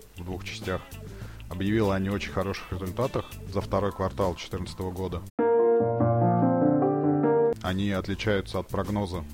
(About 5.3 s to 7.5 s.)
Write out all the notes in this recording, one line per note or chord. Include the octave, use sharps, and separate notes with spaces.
A#3
F4
A#2
A#2
F3
C4
D3
G4
D3
A#3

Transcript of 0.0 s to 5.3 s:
в двух частях. Объявила о не очень хороших результатах за второй квартал 2014 года.